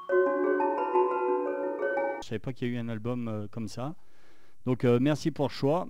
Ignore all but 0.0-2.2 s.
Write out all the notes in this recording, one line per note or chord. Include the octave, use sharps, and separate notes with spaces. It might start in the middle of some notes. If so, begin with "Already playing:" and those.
Already playing: C#6
F#4 C#5
D4
G#4 C#5
E4 A5
B4 B5
F#4 A5
B4
D4
A4 C#5
E4
G#4 C#5
E4 G#5